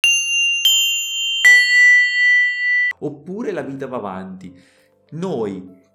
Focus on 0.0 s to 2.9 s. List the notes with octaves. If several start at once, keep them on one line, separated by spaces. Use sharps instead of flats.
F7
G7
B6